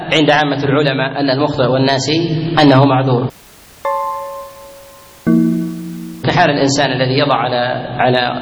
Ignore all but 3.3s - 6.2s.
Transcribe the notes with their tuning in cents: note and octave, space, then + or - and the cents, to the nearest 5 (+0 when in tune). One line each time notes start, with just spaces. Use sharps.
C#5 +0 A5 +0 C6 +5
F3 +0 A#3 +0 E4 -40